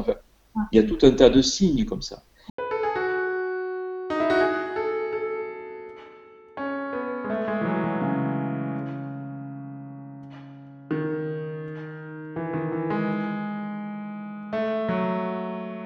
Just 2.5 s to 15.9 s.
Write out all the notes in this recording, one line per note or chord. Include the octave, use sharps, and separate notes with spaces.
B4
A4
G#4
F#4
D#4
E4
F#4
G#4
A4
A4
C#4
B3
G#3
A3
G#3
E3
F#3
F#3
C#3
D#3
E3
D#3
E3
G#3
A3
F#3